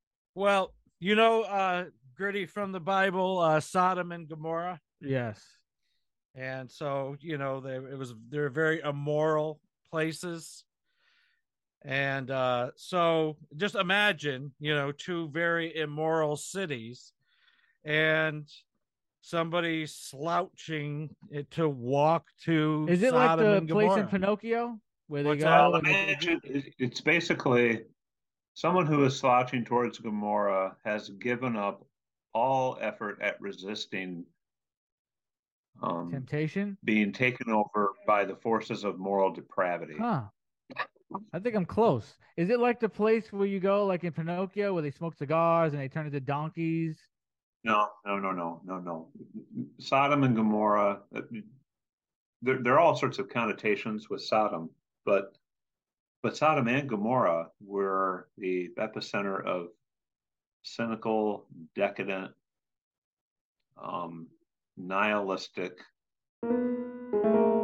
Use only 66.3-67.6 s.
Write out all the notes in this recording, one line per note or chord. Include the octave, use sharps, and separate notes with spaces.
A#3
B3
G#3
A3
A#3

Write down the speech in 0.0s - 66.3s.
Well, you know, uh, Griddy from the Bible, uh, Sodom and Gomorrah. Yes. and so you know they it was they're very immoral places and uh so just imagine you know two very immoral cities and somebody slouching it to walk to Is it Sodom like the place in Pinocchio where they What's go that? Well, and they- imagine it- it's basically someone who is slouching towards Gomorrah has given up all effort at resisting um, Temptation? being taken over by the forces of moral depravity. Huh. I think I'm close. Is it like the place where you go, like in Pinocchio, where they smoke cigars and they turn into donkeys? No, no, no, no, no, no. Sodom and Gomorrah. uh, There, there are all sorts of connotations with Sodom, but but Sodom and Gomorrah were the epicenter of cynical, decadent, um, nihilistic,